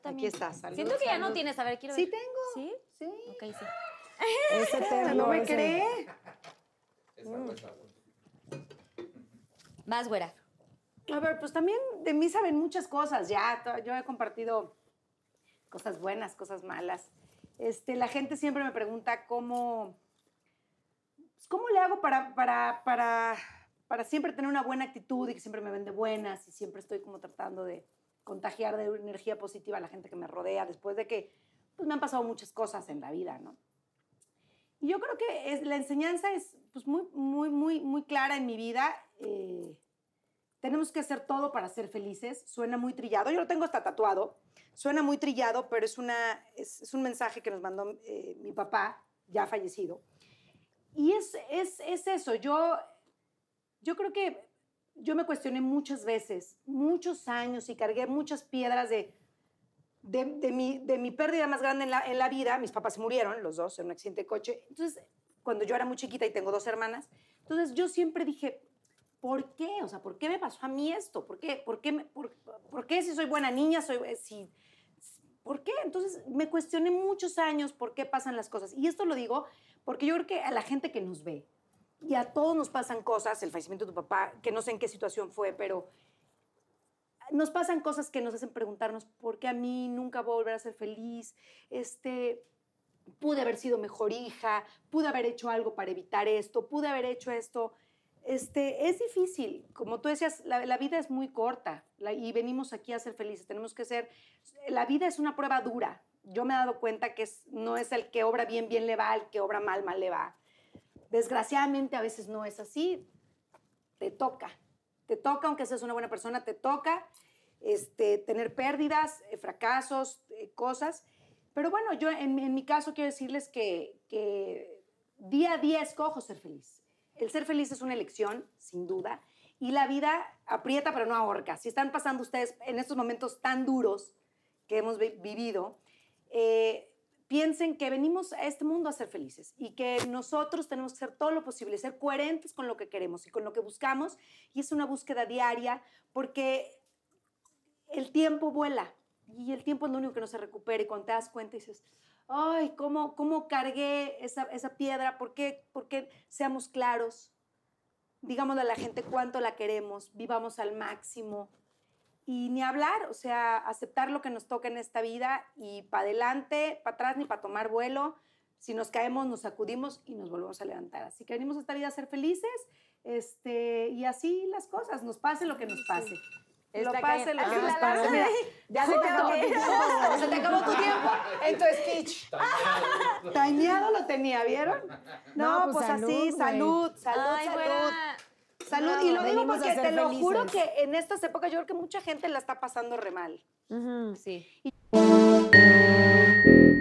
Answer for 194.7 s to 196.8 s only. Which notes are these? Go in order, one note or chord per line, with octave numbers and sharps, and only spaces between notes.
G3 A3 E4 E5
G#2 G3 G#3 A#6
E1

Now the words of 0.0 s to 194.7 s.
también. Aquí está, salud, Siento que ya no tienes. A ver, quiero Sí ver. tengo. ¿Sí? Sí. Ok, sí. Es eterno, ¿No me ese. cree? Es agua, es agua. Más güera. A ver, pues también de mí saben muchas cosas ya. Yo he compartido cosas buenas, cosas malas. Este, la gente siempre me pregunta cómo, pues, cómo le hago para, para, para, para siempre tener una buena actitud y que siempre me ven de buenas y siempre estoy como tratando de contagiar de energía positiva a la gente que me rodea después de que pues, me han pasado muchas cosas en la vida, ¿no? Y yo creo que es, la enseñanza es pues, muy, muy, muy, muy clara en mi vida. eh, tenemos que hacer todo para ser felices. Suena muy trillado. Yo lo tengo hasta tatuado. Suena muy trillado, pero es, una, es, es un mensaje que nos mandó eh, mi papá, ya fallecido. Y es, es, es eso. Yo, yo creo que yo me cuestioné muchas veces, muchos años, y cargué muchas piedras de, de, de mi, de mi pérdida más grande en la, en la vida. Mis papás se murieron, los dos, en un accidente de coche. Entonces, cuando yo era muy chiquita y tengo dos hermanas, entonces yo siempre dije, ¿por qué? O sea, ¿por qué me pasó a mí esto? ¿Por qué? ¿Por qué, me- por, por qué si soy buena niña? Soy, si, ¿Por qué? Entonces me cuestioné muchos años por qué pasan las cosas. Y esto lo digo porque yo creo que a la gente que nos ve, y a todos nos pasan cosas, el fallecimiento de tu papá, que no sé en qué situación fue, pero nos pasan cosas que nos hacen preguntarnos por qué a mí nunca voy a volver a ser feliz, este, pude haber sido mejor hija, pude haber hecho algo para evitar esto, pude haber hecho esto. Este, es difícil, como tú decías, la, la vida es muy corta y venimos aquí a ser felices, tenemos que ser, la vida es una prueba dura. Yo me he dado cuenta que no es el que obra bien, bien le va, el que obra mal, mal le va. Desgraciadamente a veces no es así, te toca. Te toca, aunque seas una buena persona, te toca este, tener pérdidas, eh, fracasos, eh, cosas. Pero bueno, yo en, mi- caso quiero decirles que día a día escojo ser feliz. El ser feliz es una elección, sin duda, y la vida aprieta pero no ahorca. Si están pasando ustedes en estos momentos tan duros que hemos vi- vivido, eh, piensen que venimos a este mundo a ser felices y que nosotros tenemos que hacer todo lo posible, ser coherentes con lo que queremos y con lo que buscamos. Y es una búsqueda diaria porque el tiempo vuela y el tiempo es lo único que no se recupera y cuando te das cuenta dices, ay, ¿cómo, cómo cargué esa, esa piedra? ¿Por qué, ¿Por qué seamos claros? Digámosle a la gente cuánto la queremos, vivamos al máximo y ni hablar, o sea, aceptar lo que nos toca en esta vida y para adelante, para atrás ni para tomar vuelo. Si nos caemos, nos sacudimos y nos volvemos a levantar. Así que venimos a esta vida a ser felices este, y así las cosas, nos pase lo que nos pase. Lo pase lo que nos Ya se te acabó tu tiempo. se te acabó tu tiempo en tu speech. Tañado lo tenía, ¿vieron? No, No, pues, pues, así, salud, salud, salud, Ay, salud. güera. Salud, No, y lo digo porque te lo juro que en estas épocas yo creo que mucha gente la está pasando re mal. Sí. Y